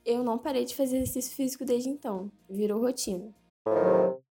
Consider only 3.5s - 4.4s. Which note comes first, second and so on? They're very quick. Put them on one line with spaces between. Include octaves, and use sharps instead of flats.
A2 F3 D#3 F#3 C3